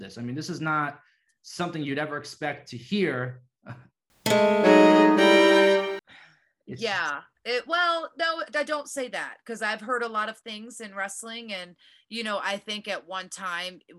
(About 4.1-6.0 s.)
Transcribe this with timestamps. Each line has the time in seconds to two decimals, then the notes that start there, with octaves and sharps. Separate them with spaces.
4.26 G#3 A3
4.63 F#3 D#4 G#4 D#5
5.17 G3 E4 G5 A#5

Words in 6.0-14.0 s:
It's- yeah it well no i don't say that because i've heard a lot of things in wrestling and you know i think at one time